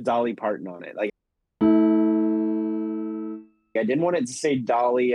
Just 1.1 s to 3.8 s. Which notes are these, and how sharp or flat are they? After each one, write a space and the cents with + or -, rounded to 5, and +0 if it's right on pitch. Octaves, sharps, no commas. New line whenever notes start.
A3 +0 E4 -30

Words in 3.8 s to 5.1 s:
I didn't want it to say Dolly.